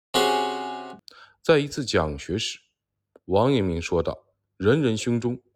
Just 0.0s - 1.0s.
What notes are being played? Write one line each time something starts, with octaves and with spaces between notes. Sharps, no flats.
C3 C#4 F#4 G#4 C5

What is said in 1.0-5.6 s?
在一次讲学时，王阳明说道：“人人胸中